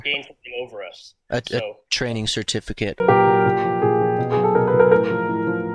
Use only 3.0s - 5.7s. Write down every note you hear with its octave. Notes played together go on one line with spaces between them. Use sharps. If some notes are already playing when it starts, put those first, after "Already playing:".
Already playing: F#3 A#4 B4
A#2 G4
F#3
A#2
F3
A#2 G#4
F3
B2
F#3 G#4
A4
B2 A#4
B4
F#3
A#4
A2 A#4
F3
A2
F3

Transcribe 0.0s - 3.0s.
gain something over us. a, a training certificate,